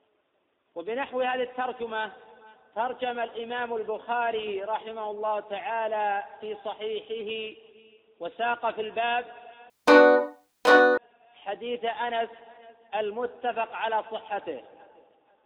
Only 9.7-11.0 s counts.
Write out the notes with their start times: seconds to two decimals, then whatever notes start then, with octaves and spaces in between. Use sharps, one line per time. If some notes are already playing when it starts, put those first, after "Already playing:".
9.87 B3 D4 F#4
10.65 B3 D4 F#4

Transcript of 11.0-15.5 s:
حديث أنس المتفق على صحته.